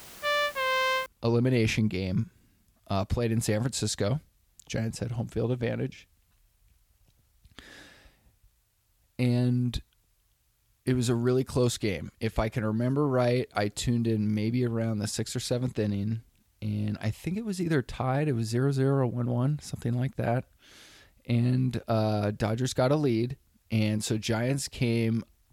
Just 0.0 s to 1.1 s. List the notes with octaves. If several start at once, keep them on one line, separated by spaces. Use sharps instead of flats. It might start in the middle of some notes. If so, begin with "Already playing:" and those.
D5
C5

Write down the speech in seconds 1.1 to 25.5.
elimination game uh, played in San Francisco. Giants had home field advantage. And it was a really close game. If I can remember right, I tuned in maybe around the sixth or seventh inning, and I think it was either tied, it was 0 0 or 1 1, something like that. And uh, Dodgers got a lead. And so Giants came